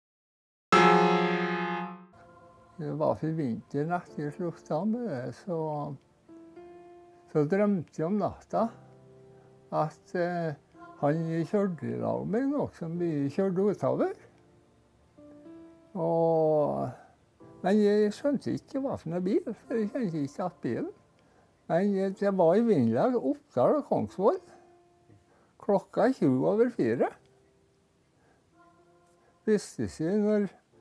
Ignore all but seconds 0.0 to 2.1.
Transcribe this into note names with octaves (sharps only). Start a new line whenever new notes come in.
F3 F#3 G#4 E6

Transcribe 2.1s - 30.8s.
Det var for vinteren etter slukta så, så drømte jeg om natta at eh, han kjørte i lag med som vi kjørte utover. Og, men jeg skjønte ikke hva for noe bil, for jeg kjente ikke igjen bilen. Men det var i Vinlag, Oppdal og Kongsvoll. Klokka 20 over fire. Visste ikke når